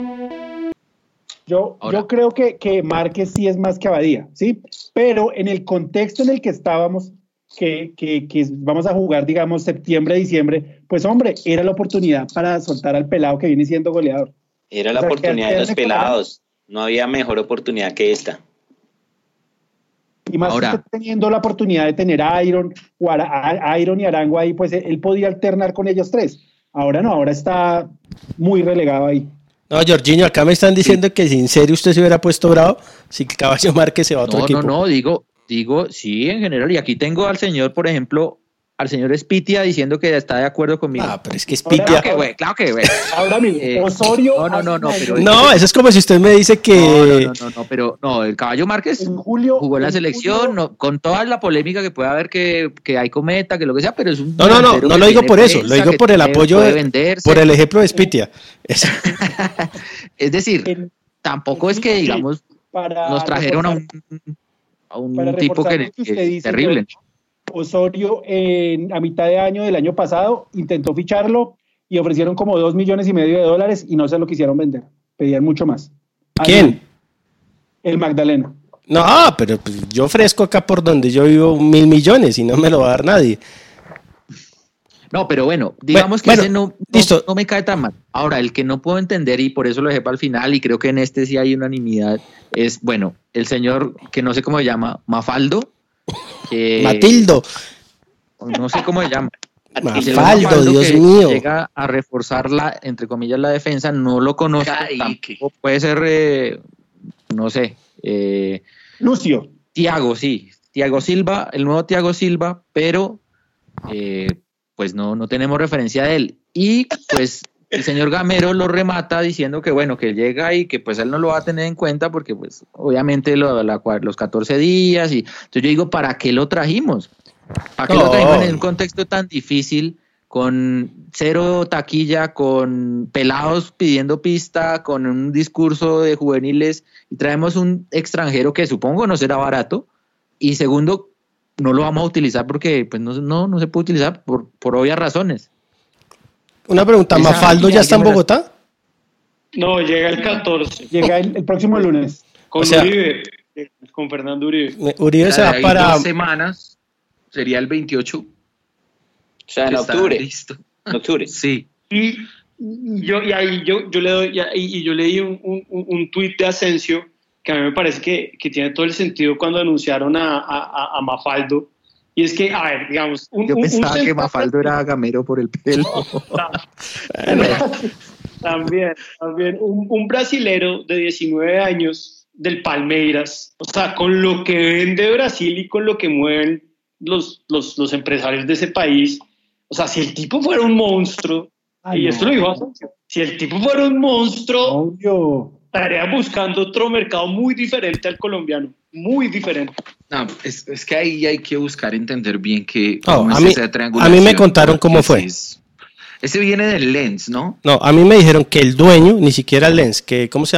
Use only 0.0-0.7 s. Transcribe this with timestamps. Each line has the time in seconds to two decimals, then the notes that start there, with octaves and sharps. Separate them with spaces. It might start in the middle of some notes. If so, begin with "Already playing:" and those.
Already playing: B3
0.30 E4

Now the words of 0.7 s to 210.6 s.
Yo, Ahora. yo creo que, que Márquez sí es más que Abadía, ¿sí? Pero en el contexto en el que estábamos, que, que, que vamos a jugar, digamos, septiembre, diciembre, pues hombre, era la oportunidad para soltar al pelado que viene siendo goleador. Era la O sea, que oportunidad de los pelados. No había mejor oportunidad que esta. Y más Ahora. teniendo la oportunidad de tener a Iron, o a, a- Iron y Arango ahí, pues él podía alternar con ellos tres. Ahora no, ahora está muy relegado ahí. No, Jorginho, acá me están diciendo que si en serio usted se hubiera puesto bravo si Caballo Márquez se va a otro No, equipo. no, no, digo, digo, sí, en general. Y aquí tengo al señor, por ejemplo, al señor Spitia diciendo que está de acuerdo conmigo. Ah, pero es que es Ahora, pitia. claro que güey, claro que güey. Ahora mismo, Eh, Osorio. no, no, no, no, pero- No, eso es como si usted me dice que. No, no, no, no, pero no, el caballo Márquez En julio. jugó en la en selección, julio- no, con toda la polémica que puede haber que, que hay cometa, que lo que sea, pero es un No, no, no, no lo digo por eso, lo digo por el apoyo, de- venderse. por el ejemplo de Spitia. Es- Es decir, tampoco es que digamos para nos trajeron a un, a un tipo que, dice, terrible. Osorio en, a mitad de año del año pasado intentó ficharlo y ofrecieron como dos millones y medio de dólares y no se lo quisieron vender. Pedían mucho más. ¿Quién? El Magdalena. No, pero pues, yo ofrezco acá por donde yo vivo mil millones y no me lo va a dar nadie. No, pero bueno, digamos que bueno, ese no, no- listo. no me cae tan mal. Ahora, el que no puedo entender y por eso lo dejé para el final y creo que en este sí hay unanimidad es, bueno, el señor que no sé cómo se llama, Mafaldo. Que- Matildo. No sé cómo se llama. Mafaldo, Dios que mío. Llega a reforzar la, entre comillas, la defensa, no lo conozco. Tampoco puede ser, eh, no sé, eh, Lucio. Tiago, sí. Tiago Silva, el nuevo Tiago Silva, pero eh, pues no, no tenemos referencia de él. Y pues el señor Gamero lo remata diciendo que bueno, que llega y que pues él no lo va a tener en cuenta porque pues obviamente lo- la los 14 días y entonces yo digo, ¿para qué lo trajimos? ¿Para qué lo trajimos en un contexto tan difícil? Con cero taquilla, con pelados pidiendo pista, con un discurso de juveniles y traemos un extranjero que supongo no será barato. Y segundo, no lo vamos a utilizar porque pues no, no, no se puede utilizar por, por obvias razones. Una pregunta, ¿Mafaldo ya está en Bogotá? No, llega el 14 Llega el, el próximo lunes. con O sea- Uribe, con Fernando Uribe. Uribe se va para... dos semanas, sería el 28. O sea, en octubre. Listo. En octubre. Sí. Y, y yo, y ahí yo, yo le doy, y, yo leí un, un, un tuit de Asensio que a mí me parece que, que tiene todo el sentido cuando anunciaron a, a, a- a Mafaldo. Y es que, a ver, digamos, un, Yo un- un pensaba que Mafaldo era gamero por el pelo. También, también. Un, un brasilero de 19 años del Palmeiras, o sea, con lo que vende Brasil y con lo que mueven los, los, los empresarios de ese país, o sea, si el tipo fuera un monstruo, Ay, y no. esto lo dijo Asensio, si el tipo fuera un monstruo, Obvio. estaría buscando otro mercado muy diferente al colombiano, muy diferente. No, es, es que ahí hay que buscar entender bien que cómo a es mí- esa a mí me contaron cómo fue. es- ese viene del Lens, ¿no? No, a mí me dijeron que el dueño, ni siquiera el Lens, que ¿cómo se